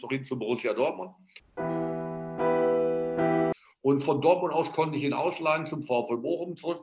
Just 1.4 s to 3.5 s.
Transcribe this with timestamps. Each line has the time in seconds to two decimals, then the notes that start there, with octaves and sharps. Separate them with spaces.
1.57 E3 B3 E4 G4 B4
2.38 E3 B3 E4 G4 B4
3.17 E3 B3 E4 G4 B4